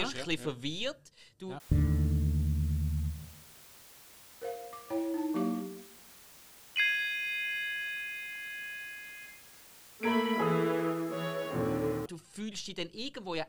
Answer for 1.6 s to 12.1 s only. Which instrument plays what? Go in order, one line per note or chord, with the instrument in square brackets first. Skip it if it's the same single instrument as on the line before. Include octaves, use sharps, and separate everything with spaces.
[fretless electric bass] D#2 A2 D3
[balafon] A#4 C5 F5
D6
E4 C#5 G5
D#4 A5
F#3 A#3 G4 F5 D6
[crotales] G#6 C7 D#7 F#7
[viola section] A3 A#3 B5 [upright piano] A#5 G#6 D7
[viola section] E3 [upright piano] G#4 A4 D#6
[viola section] E3 C#5
[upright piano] D#2 A#2 C4 [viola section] D3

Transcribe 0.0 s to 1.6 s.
wirst Ja, ein bisschen ja. verwirrt. Du, Ja.